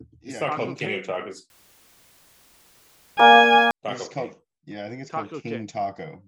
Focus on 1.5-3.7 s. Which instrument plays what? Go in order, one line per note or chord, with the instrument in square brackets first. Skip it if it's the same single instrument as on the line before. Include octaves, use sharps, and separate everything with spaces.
[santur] A#3 D5 [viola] G#5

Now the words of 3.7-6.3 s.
Taco It's King. called, yeah, I think it's Taco called King King. Taco.